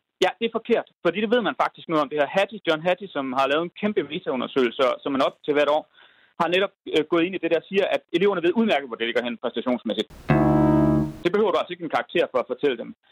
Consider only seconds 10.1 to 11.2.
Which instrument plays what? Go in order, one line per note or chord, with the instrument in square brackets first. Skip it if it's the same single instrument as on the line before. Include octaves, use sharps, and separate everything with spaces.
[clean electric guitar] D2 [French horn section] D#4 E4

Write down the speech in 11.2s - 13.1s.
Det behøver du altså ikke en karakter for at fortælle dem.